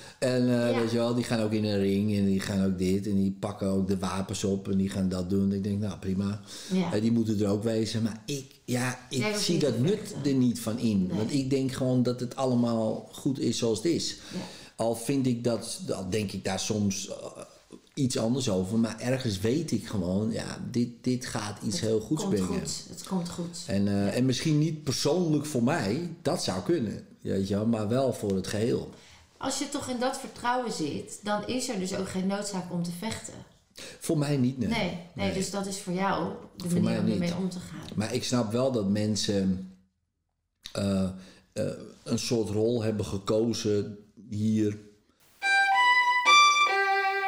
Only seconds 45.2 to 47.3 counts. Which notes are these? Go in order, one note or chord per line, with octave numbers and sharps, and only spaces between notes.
G5
B5
D6
G4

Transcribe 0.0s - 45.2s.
En eh, Ja. weet je wel, die gaan ook in een ring en die gaan ook dit en die pakken ook de wapens op en die gaan dat doen. Ik denk, nou prima. Ja. Eh, die moeten er ook wezen. Maar ik, ja, ik zie dat nut er niet van in. Nee. Want ik denk gewoon dat het allemaal goed is zoals het is. Ja. Al vind ik dat, al denk ik daar soms eh, iets anders over. Maar ergens weet ik gewoon, ja, dit, dit gaat iets heel goeds komt brengen. goed. Het komt goed. En, eh, en misschien niet persoonlijk voor mij, dat zou kunnen. Weet je wel, maar wel voor het geheel. Als je toch in dat vertrouwen zit, dan is er dus ook geen noodzaak om te vechten. Voor mij niet, nee. Nee, nee, dus dat is voor jou de Voor manier om ermee om te gaan. Maar ik snap wel dat mensen eh, eh, een soort rol hebben gekozen hier